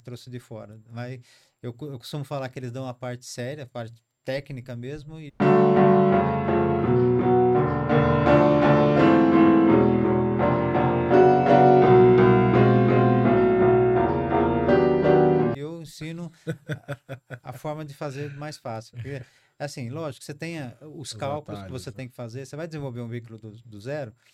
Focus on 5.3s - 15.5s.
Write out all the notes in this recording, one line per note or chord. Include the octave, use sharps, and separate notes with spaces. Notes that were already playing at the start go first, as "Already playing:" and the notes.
G2 D3 F#3 A3
G2 D3 F#3 A3
F2 C#3 F3 A3
F2 C#3 F3 A3
B2 F#3 B3
B2 F#3 B3
E1 D#2 D3
E1 D#2 D3
D2 D3 F3 A3 D4
D2 D3 F3 A3 D4
G#2 E3 A3 C4 F4
G#2 E3 A3 C4 F4
E2 B2 G#3 C#4
E2 B2 G#3 C#4
F2 C3 F3 A#3 D4
F2 C3 F3 A#3 D4
C#3 F#3 B3 D4 F#4
C#3 F#3 B3 D4 F#4
C2 B2 F#3
C2 B2 F#3
B2 G#3 C4 F4
B2 G#3 C4 F4
B1 A2 F#3
B1 A2 F#3
E2 C#3 F3 A#3
E2 C#3 F3 A#3
D#3 F#3 B3 D4 G4
D#3 F#3 B3 D4 G4
A#2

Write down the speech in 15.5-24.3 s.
eu ensino a, a forma de fazer mais fácil. Porque, assim, lógico, você tem a- os Os cálculos que atalhos, você né? tem que fazer, você vai desenvolver um veículo do, do zero,